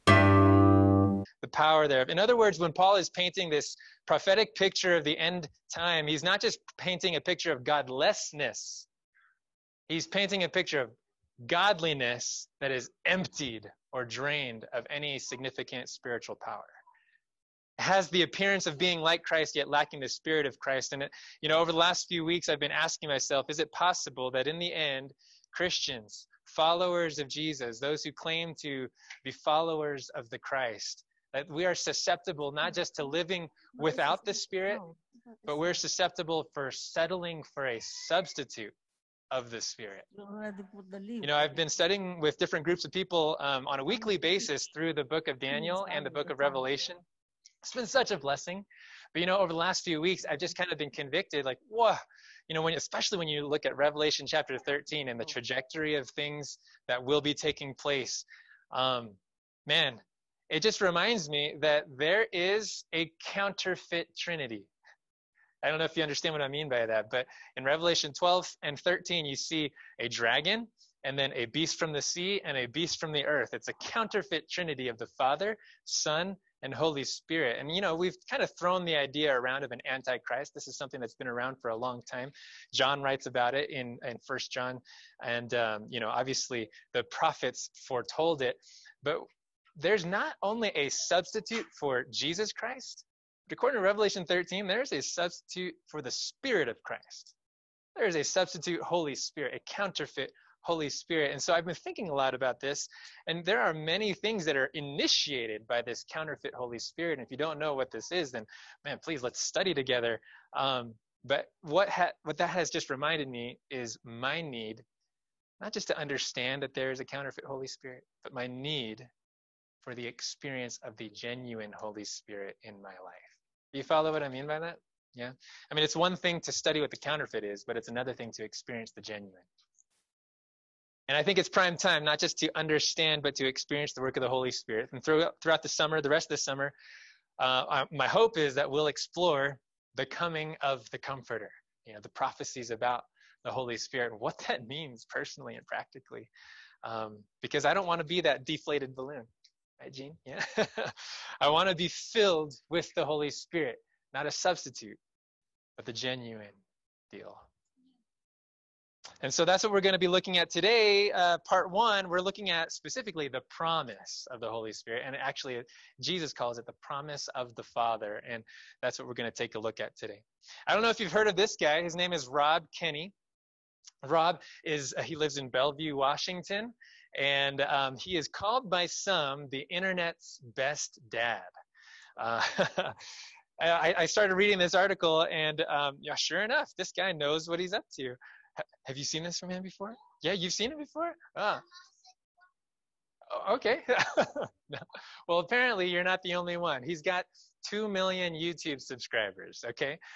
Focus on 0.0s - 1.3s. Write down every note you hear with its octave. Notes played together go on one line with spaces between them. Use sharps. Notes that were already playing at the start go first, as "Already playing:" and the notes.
G2 E4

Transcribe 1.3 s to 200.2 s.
the power thereof. In other words, when Paul is painting this prophetic picture of the end time, he's not just painting a picture of godlessness, he's painting a picture of godliness that is emptied or drained of any significant spiritual power has the appearance of being like Christ yet lacking the spirit of Christ. And, it, you know, over the last few weeks, I've been asking myself, is it possible that in the end, Christians, followers of Jesus, those who claim to be followers of the Christ, that we are susceptible not just to living without the Spirit, but we're susceptible for settling for a substitute of the Spirit. You know, I've been studying with different groups of people um, on a weekly basis through the book of Daniel and the book of Revelation. It's been such a blessing. But you know, over the last few weeks, I've just kind of been convicted, like, whoa, you know, when especially when you look at Revelation chapter 13 and the trajectory of things that will be taking place. Um, man, it just reminds me that there is a counterfeit Trinity. I don't know if you understand what I mean by that, but in Revelation 12 and 13, you see a dragon and then a beast from the sea and a beast from the earth. It's a counterfeit Trinity of the Father, Son, and Holy Spirit. And, you know, we've kind of thrown the idea around of an antichrist. This is something that's been around for a long time. John writes about it in, in First John. And, um, you know, obviously the prophets foretold it. But there's not only a substitute for Jesus Christ, but according to Revelation 13, there's a substitute for the Spirit of Christ. There is a substitute Holy Spirit, a counterfeit Holy Spirit. And so I've been thinking a lot about this, and there are many things that are initiated by this counterfeit Holy Spirit. And if you don't know what this is, then man, please let's study together. Um, but what ha- what that has just reminded me is my need, not just to understand that there is a counterfeit Holy Spirit, but my need for the experience of the genuine Holy Spirit in my life. Do you follow what I mean by that? Yeah. I mean, it's one thing to study what the counterfeit is, but it's another thing to experience the genuine. And I think it's prime time, not just to understand, but to experience the work of the Holy Spirit. And throughout, the summer, the rest of the summer, uh, my hope is that we'll explore the coming of the Comforter, you know, the prophecies about the Holy Spirit and what that means personally and practically. Um, because I don't want to be that deflated balloon. Gene? Yeah. I want to be filled with the Holy Spirit, not a substitute, but the genuine deal. And so that's what we're going to be looking at today. Uh, part one, we're looking at specifically the promise of the Holy Spirit. And actually, Jesus calls it the promise of the Father. And that's what we're going to take a look at today. I don't know if you've heard of this guy. His name is Rob Kenney. Rob is, uh, he lives in Bellevue, Washington. And um, he is called by some the internet's best dad. Uh, I, I, started reading this article, and um, yeah, sure enough, this guy knows what he's up to. Have you seen this from him before? Yeah, you've seen it before? Ah. Oh, okay. no. Well, apparently you're not the only one. He's got 2 million YouTube subscribers, okay?